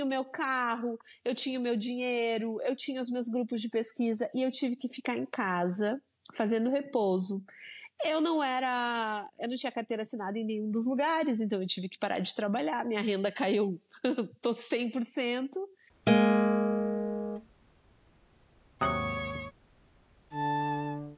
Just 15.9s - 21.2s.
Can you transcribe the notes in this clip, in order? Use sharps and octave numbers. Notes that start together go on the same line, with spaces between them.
G#3 A#3
D#2 G#2 C3 F#3 C#5 F#5 C#6 D#6
D3 A5